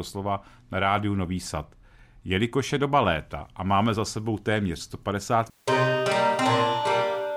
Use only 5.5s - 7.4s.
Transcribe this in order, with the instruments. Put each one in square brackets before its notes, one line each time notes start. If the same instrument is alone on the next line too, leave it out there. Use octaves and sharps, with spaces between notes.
[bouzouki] C3 D#4
G3
A#3
C4
A#2 D4
G3 A#3